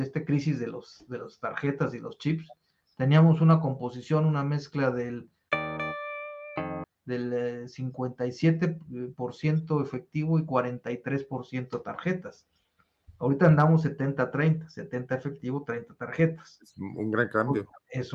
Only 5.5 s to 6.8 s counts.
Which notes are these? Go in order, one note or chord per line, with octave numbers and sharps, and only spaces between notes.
D#2 D#3 D5
D5
F2 D#3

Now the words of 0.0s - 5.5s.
este crisis de, los, de las tarjetas y los chips, teníamos una composición, una mezcla del,